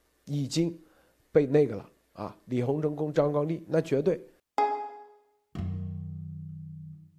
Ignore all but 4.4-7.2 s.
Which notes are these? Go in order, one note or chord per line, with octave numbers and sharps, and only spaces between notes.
G#4
F#2 D#3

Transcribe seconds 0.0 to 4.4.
已经被那个了啊！李鸿忠跟张高丽那绝对